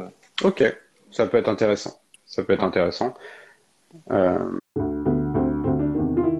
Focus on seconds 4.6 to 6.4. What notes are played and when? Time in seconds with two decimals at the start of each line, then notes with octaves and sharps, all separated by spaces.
4.76 D2 D3
5.05 D2 D3 B3
5.34 D2 D3 C4
5.64 D2 D3 C4
5.79 D4
5.95 E2 C3 D#3
6.17 F4
6.23 D#3 E4